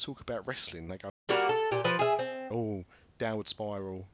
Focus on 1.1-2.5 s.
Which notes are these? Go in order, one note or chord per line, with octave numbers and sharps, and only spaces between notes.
G3 A#3 F#4 A#4
A4
A#2 G4
F3 B4
G#4 E5
C4